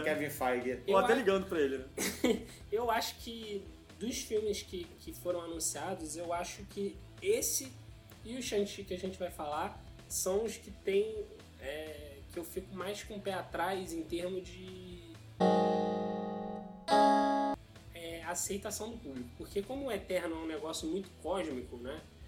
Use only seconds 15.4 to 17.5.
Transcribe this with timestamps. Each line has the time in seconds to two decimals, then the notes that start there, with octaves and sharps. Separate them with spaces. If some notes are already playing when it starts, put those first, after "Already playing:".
Already playing: G#2 D#3 F#3
16.88 G#3 C#4 E4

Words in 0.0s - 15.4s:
do Kevin Feige. Ou Eu até ligando pra ele, né? Eu acho que dos filmes que, que foram anunciados, eu acho que esse e o Shang-Chi que a gente vai falar são os que tem é, que eu fico mais com o pé atrás em termos de